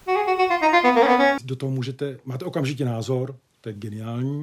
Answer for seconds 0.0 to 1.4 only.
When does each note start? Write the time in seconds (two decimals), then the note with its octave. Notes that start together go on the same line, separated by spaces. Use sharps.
0.08 F#4
0.16 G#4
0.27 F#4
0.39 F#4
0.50 F4
0.62 D#4
0.73 F4
0.84 B3
0.96 A#3
1.03 C#4
1.07 B3
1.20 C#4